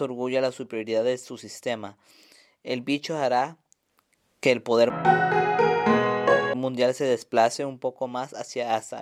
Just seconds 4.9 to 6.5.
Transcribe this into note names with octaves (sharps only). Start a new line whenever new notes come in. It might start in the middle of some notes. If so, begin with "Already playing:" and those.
Already playing: E2 C#3 G#3 E4
F#4
G#4
A#4
B2 G#3
C#5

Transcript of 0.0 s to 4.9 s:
orgullo, a la superioridad de su sistema. El bicho hará que el poder